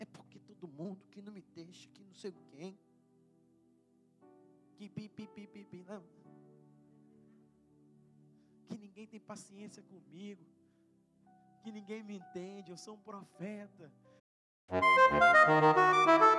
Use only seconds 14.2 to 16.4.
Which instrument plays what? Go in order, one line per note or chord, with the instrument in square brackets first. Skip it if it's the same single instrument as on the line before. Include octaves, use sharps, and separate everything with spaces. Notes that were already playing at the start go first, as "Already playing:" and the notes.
[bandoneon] F#2
C6
C5
D2
F5
D#5
D#3
D#3
F#4
D6
E4
A4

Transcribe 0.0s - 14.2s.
porque todo mundo que não me deixa, que não sei quem, que pi, pi, pi, pi, pi, não. Que ninguém tem paciência comigo, que ninguém me entende, eu sou um profeta.